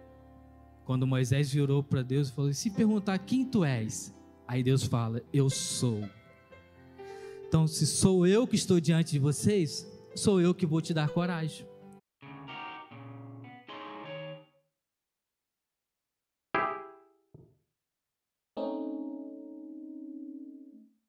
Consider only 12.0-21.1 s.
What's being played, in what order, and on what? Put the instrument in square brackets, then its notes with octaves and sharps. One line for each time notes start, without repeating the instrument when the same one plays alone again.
[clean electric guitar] D2 C#3
D#4 F#4 G4 A#4
A#2 C#3
B3
D#4 E4 G#4 C#5 D#5 C6
D#3 C#5
[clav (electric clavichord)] E4 G4 G#4
[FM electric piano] A3 C4 C#4 D#4